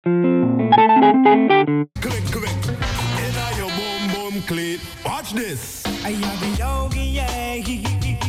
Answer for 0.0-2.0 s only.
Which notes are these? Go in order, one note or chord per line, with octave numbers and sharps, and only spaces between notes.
F3
C4
A#2
A3
G#5
A3 A4 A5
A5
C4
G#4 G#5
C4
G#4 G#5
A3
D3 G4 G5
D3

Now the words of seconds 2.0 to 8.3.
click, click. In your boom, boom, click. Watch this. I yogi yogi yeah, I